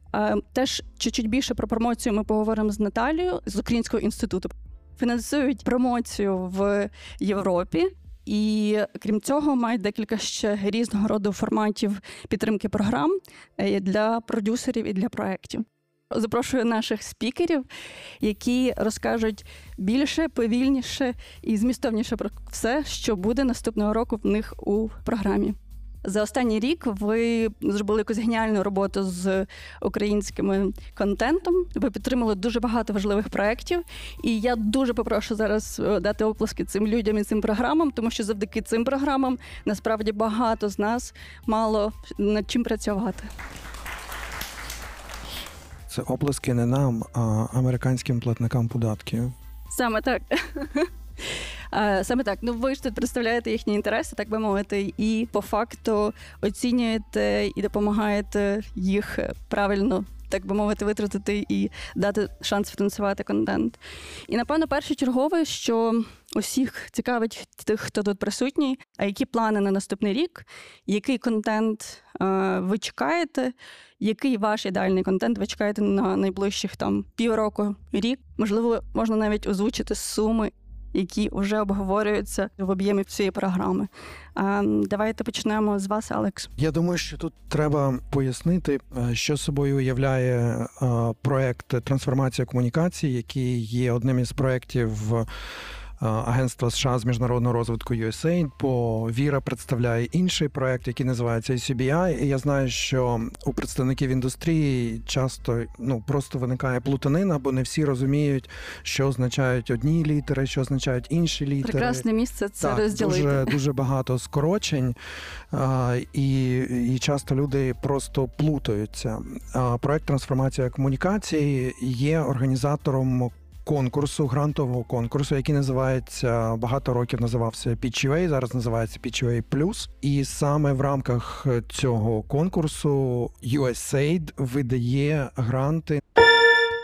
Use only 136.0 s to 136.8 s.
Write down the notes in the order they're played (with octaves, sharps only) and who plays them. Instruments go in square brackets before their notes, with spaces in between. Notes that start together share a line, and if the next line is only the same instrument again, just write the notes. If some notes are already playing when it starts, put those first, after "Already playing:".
[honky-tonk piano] A#4 [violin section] A6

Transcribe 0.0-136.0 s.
Теж чуть-чуть більше про промоцію ми поговоримо з Наталією з Українського інституту. Фінансують промоцію в Європі. І крім цього, мають декілька ще різного роду форматів підтримки програм е, для продюсерів і для проєктів. Запрошую наших спікерів, які розкажуть більше, повільніше і змістовніше про все, що буде наступного року в них у програмі. За останній рік ви зробили якусь геніальну роботу з українським контентом. Ви підтримали дуже багато важливих проєктів. І я дуже попрошу зараз е, дати оплески цим людям і цим програмам, тому що завдяки цим програмам насправді багато з нас мало над чим працювати. Це оплески не нам, а американським платникам податків. Саме так. Саме так, ну ви ж тут представляєте їхні інтереси, так би мовити, і по факту оцінюєте і допомагаєте їх правильно. Так би мовити, витратити і дати шанс фінансувати контент. І напевно, першочергове, що усіх цікавить тих, хто тут присутній, а які плани на наступний рік, який контент е, ви чекаєте, який ваш ідеальний контент ви чекаєте на найближчих там півроку, рік. Можливо, можна навіть озвучити суми які вже обговорюються в об'ємі цієї програми. Давайте почнемо з вас, Алекс. Я думаю, що тут треба пояснити, е, що собою уявляє е, проект трансформація комунікації, який є одним із проєктів Агентства США з міжнародного розвитку USAID, бо Віра представляє інший проект, який називається ACBI. І я знаю, що у представників індустрії часто ну просто виникає плутанина, бо не всі розуміють, що означають одні літери, що означають інші літери. Прекрасне місце це так, розділити. Дуже дуже багато скорочень, а, і і часто люди просто плутаються. А, Проект трансформація комунікації є організатором конкурсу, грантового конкурсу, який називається багато років називався PGA, зараз називається Plus. І саме в рамках цього конкурсу USAID видає гранти